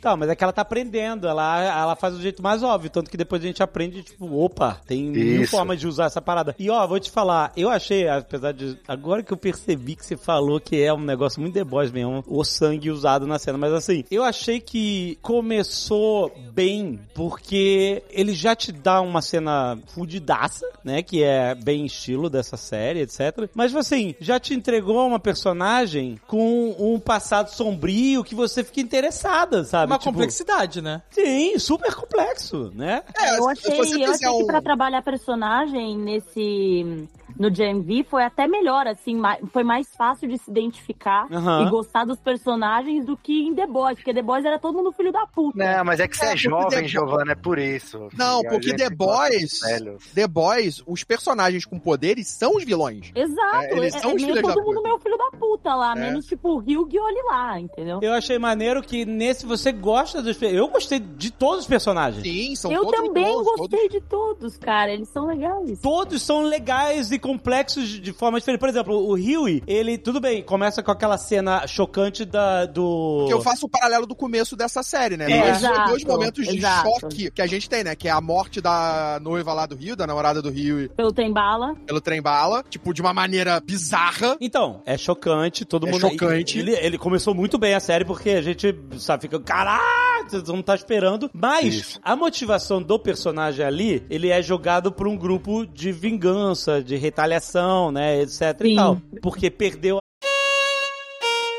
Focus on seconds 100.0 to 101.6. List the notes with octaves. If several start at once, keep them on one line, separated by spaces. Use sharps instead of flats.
C#5
A#4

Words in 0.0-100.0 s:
Tá, mas é que ela tá aprendendo, ela, ela faz do jeito mais óbvio, tanto que depois a gente aprende, tipo, opa, tem mil Isso. formas de usar essa parada. E ó, vou te falar, eu achei, apesar de. Agora que eu percebi que você falou que é um negócio muito The Boys mesmo, o sangue usado na cena, mas assim, eu achei que começou bem, porque ele já te dá uma cena fudidaça, né, que é bem estilo dessa série, etc. Mas assim, já te entregou uma personagem com um passado sombrio que você fica interessada, sabe? Uma Tipo, complexidade, né? Sim, super complexo, né? É, eu achei, eu achei que pra trabalhar personagem nesse. No GMV foi até melhor, assim, foi mais fácil de se identificar Aham. e gostar dos personagens do que em The Boys, porque The Boys era todo mundo filho da puta. Não, mas é que você é, É, jovem, The- Giovana, é por isso. Não, E porque The Boys. The Boys, os personagens com poderes são os vilões. Exato, É, eles é, são é os filhos da todo mundo puta. meu filho da puta lá, É. menos tipo o e olhe lá, entendeu? Eu achei maneiro que nesse você gosta dos. Eu gostei de todos os personagens. Sim, são Eu todos também bons, gostei de todos, cara, eles são legais. Todos são legais e complexos de forma diferente. Por exemplo, o Huey, ele, tudo bem, começa com aquela cena chocante da, do. Que eu faço o paralelo do começo dessa série, né? É. dois, Exato, dois momentos de exato. choque que a gente tem, né? Que é a morte da noiva lá do Rio, da namorada do Rio Pelo Tem Bala. pelo trem bala, tipo, de uma maneira bizarra. Então, é chocante, todo É mundo. chocante. Ele, ele começou muito bem a série porque a gente, sabe, fica, caralho, você não tá esperando. Mas Isso. a motivação do personagem ali, ele é jogado por um grupo de vingança, de retaliação, né, etc e Sim. tal. Porque perdeu